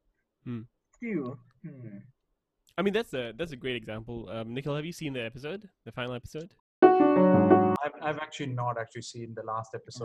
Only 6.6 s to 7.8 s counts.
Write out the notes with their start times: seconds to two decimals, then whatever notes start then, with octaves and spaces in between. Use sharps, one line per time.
6.82 F#4
7.00 D4
7.16 F#3
7.33 G#2
7.50 F#4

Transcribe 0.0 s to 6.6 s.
Hmm. Still, hmm. I mean, that's a that's a great example. Um, Nikhil, have you seen the episode, the final episode?